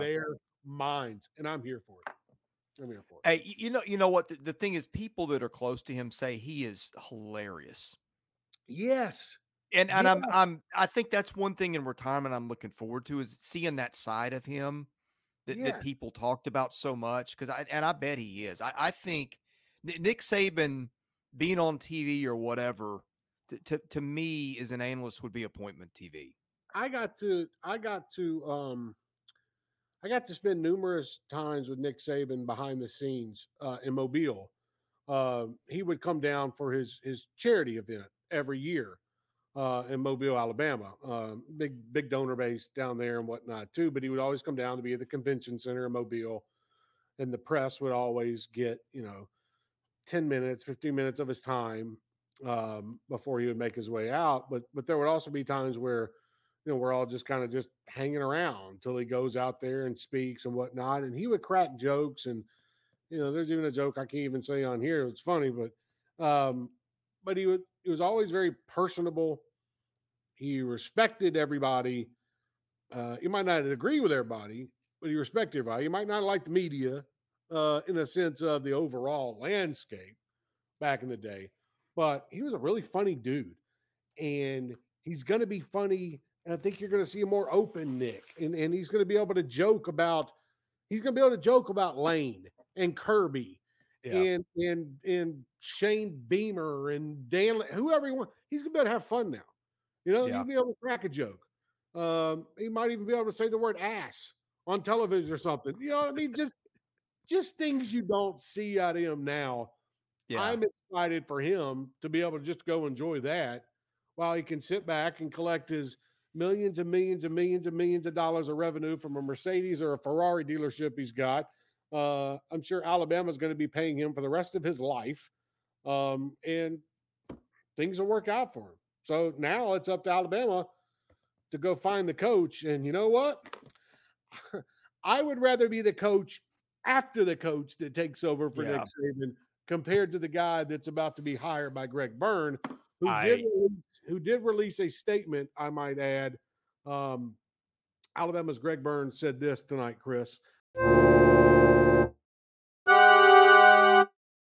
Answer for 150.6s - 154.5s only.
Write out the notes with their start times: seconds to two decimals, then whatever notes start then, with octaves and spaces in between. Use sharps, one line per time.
150.77 D2 A#2 C5
152.88 G#3 G4 F#5 F#6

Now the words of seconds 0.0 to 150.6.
their minds, and I'm here for it. I'm here for it. Hey, you know, you know what? The, the thing is, people that are close to him say he is hilarious. Yes. And and I'm I'm I think that's one thing in retirement I'm looking forward to is seeing that side of him that, yeah. that people talked about so much because I and I bet he is. I, I think Nick Saban being on TV or whatever to, to, to me as an analyst would be appointment TV. I got to I got to um I got to spend numerous times with Nick Saban behind the scenes uh, in Mobile uh, he would come down for his his charity event every year uh, in Mobile, Alabama. Uh, big big donor base down there and whatnot too. But he would always come down to be at the convention center in Mobile, and the press would always get you know ten minutes, fifteen minutes of his time um, before he would make his way out. But but there would also be times where you know we're all just kind of just hanging around until he goes out there and speaks and whatnot. And he would crack jokes and you know there's even a joke I can't even say on here. It's funny, but um, but he would he was always very personable. He respected everybody. Uh, he might not agree with everybody, but he respected everybody. He might not like the media uh, in a sense of the overall landscape back in the day, but he was a really funny dude. And he's going to be funny. And I think you're going to see a more open Nick. And, and he's going to be able to joke about, he's going to be able to joke about Lane and Kirby yeah. and and and Shane Beamer and Dan, whoever he wants. He's gonna be able to have fun now. You know, yeah. he'll be able to crack a joke. Um, he might even be able to say the word ass on television or something. You know what I mean? Just just things you don't see out of him now. Yeah. I'm excited for him to be able to just go enjoy that while he can sit back and collect his millions and millions and millions and millions of dollars of revenue from a Mercedes or a Ferrari dealership he's got uh, I'm sure Alabama is going to be paying him for the rest of his life, um, and things will work out for him. So now it's up to Alabama to go find the coach. And you know what? I would rather be the coach after the coach that takes over for yeah. Nick Saban compared to the guy that's about to be hired by Greg Byrne, who, I, did, release, who did release a statement, I might add. Um, Alabama's Greg Byrne said this tonight, Chris